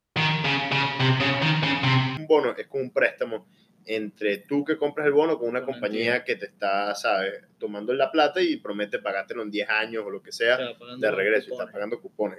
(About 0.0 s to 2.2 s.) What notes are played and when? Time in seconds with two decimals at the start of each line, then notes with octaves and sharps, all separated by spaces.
0.17 D#3
0.45 C#3
0.72 C#3
1.00 C3
1.20 C#3
1.42 D#3
1.63 C#3
1.84 C3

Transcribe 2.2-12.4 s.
un bono es como un préstamo entre tú que compras el bono con una Con compañía que te está, ¿sabes? Tomando la plata y promete pagártelo en 10 años o lo que sea de regreso y está pagando cupones,